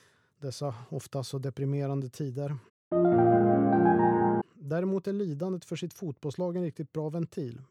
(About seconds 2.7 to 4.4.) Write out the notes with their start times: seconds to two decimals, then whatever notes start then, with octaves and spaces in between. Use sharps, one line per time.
2.91 F3 D#5
3.05 F5
3.12 A#2
3.18 G5
3.32 G#3
3.52 C#4
3.73 F3 G5
3.85 G#5
3.91 A#2
3.99 A#5
4.12 G#3